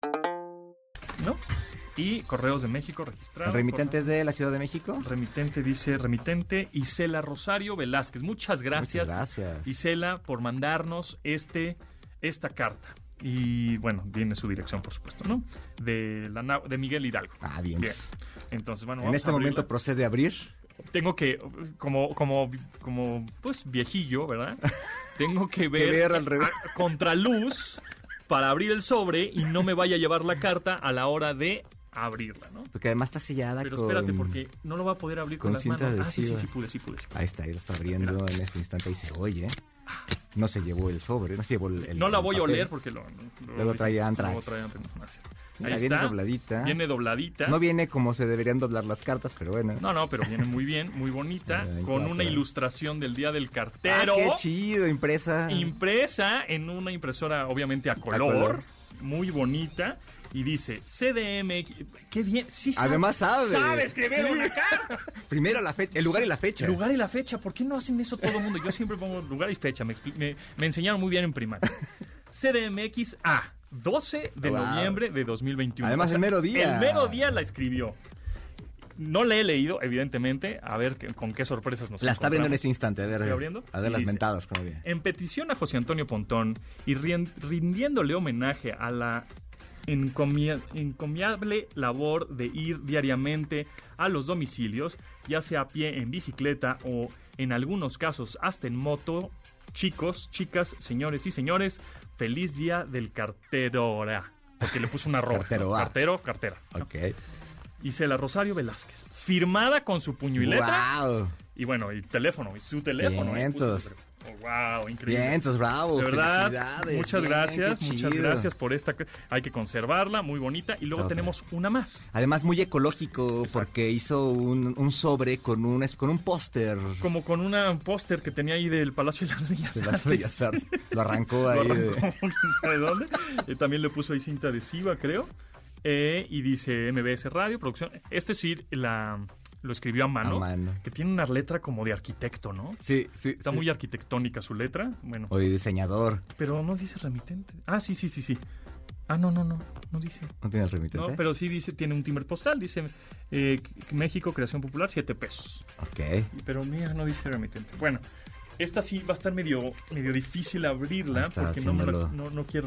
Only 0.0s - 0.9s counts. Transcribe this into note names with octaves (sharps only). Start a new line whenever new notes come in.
D3
D#3
F3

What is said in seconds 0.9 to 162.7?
¿no? Y Correos de México registrado. ¿El remitente es de la Ciudad de México? Remitente dice remitente Isela Rosario Velázquez. Muchas gracias, Muchas gracias. Isela por mandarnos este esta carta. Y bueno, viene su dirección, por supuesto, ¿no? De la de Miguel Hidalgo. Ah, bien. Entonces, bueno, En este momento procede a abrir. Tengo que como como como pues viejillo, ¿verdad? Tengo que ver, ver al revés. a- contraluz para abrir el sobre y no me vaya a llevar la carta a la hora de abrirla, ¿no? Porque además está sellada Pero con... espérate, porque no lo va a poder abrir con, con las cinta manos. Ah, sí, sí, adhesiva. sí pude, sí pude, sí pude. Ahí está, ahí lo está abriendo en este instante y se oye. No se llevó el sobre, no se llevó el... el- no la voy a oler porque lo, lo- Luego lo- trae antrax. luego trae antrax. Mira, Ahí viene está. dobladita. Viene dobladita. No viene como se deberían doblar las cartas, pero bueno. No, no, pero viene muy bien, muy bonita, Ay, con una ilustración del día del Ah, cartero. qué chido, impresa. impresa en una impresora obviamente a color, color. muy bonita y dice CDM, qué bien, sí sabes, Además sabe. sabe escribir Sí. una carta. Primero la fecha, el lugar y la fecha. Lugar y la fecha, ¿por qué no hacen eso todo el mundo? Yo siempre pongo lugar y fecha, me- me enseñaron muy bien en primaria. CDMX A, 12 de Wow. noviembre de 2021. Además, el mero día. El mero día la escribió. No la he leído, evidentemente, a ver con qué sorpresas nos La está abriendo en este instante, a ver. ¿Estoy abriendo? A ver las dice, mentadas, como bien. En petición a José Antonio Pontón y rindiéndole homenaje a la encomia- encomiable labor de ir diariamente a los domicilios, ya sea a pie, en bicicleta o en algunos casos hasta en moto, chicos, chicas, señores y señores, feliz día del cartero. Porque le puso una arroba. Cartero cartera. ¿no? Ok. Isela Rosario Velázquez. Firmada con su puño y letra. Wow. Y bueno, y teléfono, y su teléfono. ¿eh? Oh, wow, increíble. Bien, entonces bravo. De verdad, felicidades, muchas bien, gracias, muchas gracias por esta. Hay que conservarla, muy bonita. Y luego Está tenemos una más. Además muy ecológico Exacto. porque hizo un, un sobre con un con un póster Como con una- un póster que tenía ahí del Palacio de las Bellas de las Artes. Bellas Artes. Lo arrancó Lo ahí. de- arrancó, sabe dónde. Eh, también le puso ahí cinta adhesiva, creo. Eh, y dice MBS Radio, producción. Este sí la, lo escribió a mano, A mano. Que tiene una letra como de arquitecto, ¿no? Sí, sí. Está sí. muy arquitectónica su letra. Bueno, O de diseñador. pero no dice remitente. Ah, sí, sí, sí, sí. Ah, no, no, no. No dice. ¿No tiene el remitente? No, pero sí dice, tiene un timbre postal. Dice eh, México, creación popular, 7 pesos. Ok. Pero mira, no dice remitente. Bueno, esta sí va a estar medio, medio difícil abrirla está porque no, no, no quiere